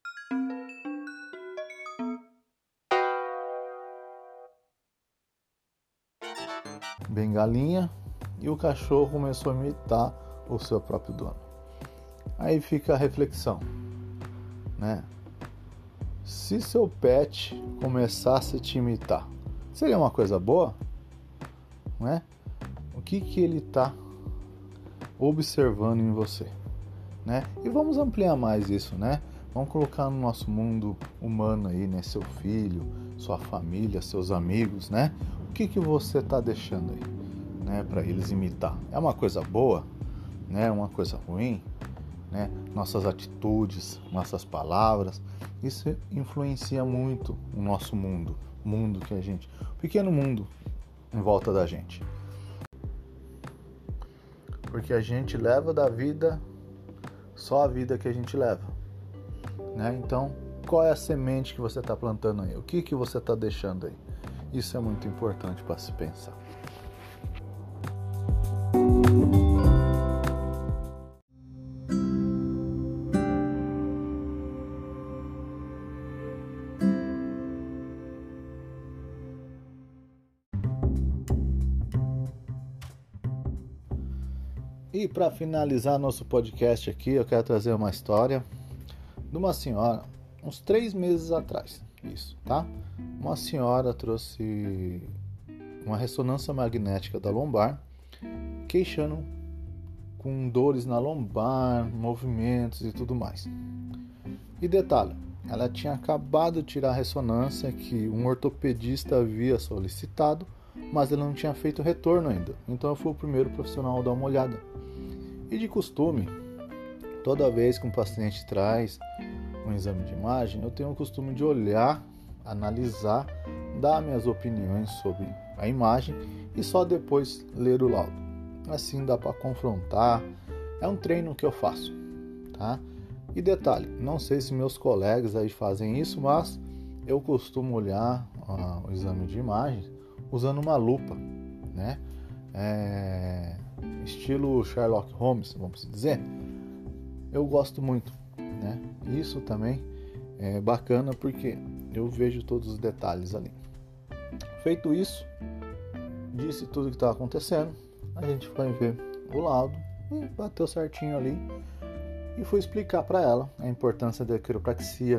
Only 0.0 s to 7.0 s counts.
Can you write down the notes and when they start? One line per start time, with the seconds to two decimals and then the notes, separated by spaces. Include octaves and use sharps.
0.05 F6
0.17 G#6
0.31 C4
0.50 B4
0.69 E7
0.85 D4
1.07 F#6
1.33 F#4
1.57 D#5
1.70 C#7
1.86 D#6
1.99 B3
2.91 F#4 B4 D#5 F5 G5
6.21 A3 F4 A#4 F#5 G5
6.35 A1 E4 G4 A5 A#5 A6
6.47 E4 F#4 A4 D5
6.65 G#2 D3 C7
6.82 E5 G5 A#5 D6 F#6